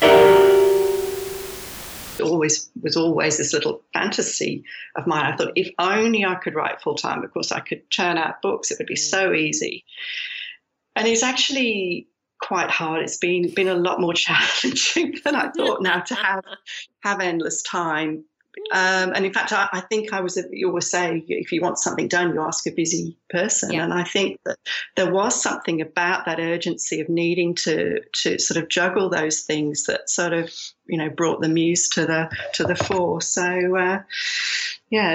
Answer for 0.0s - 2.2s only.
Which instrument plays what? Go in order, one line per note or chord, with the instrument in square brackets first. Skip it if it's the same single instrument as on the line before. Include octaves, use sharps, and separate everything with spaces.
[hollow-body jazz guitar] F#4 G4 A#4 D5 E5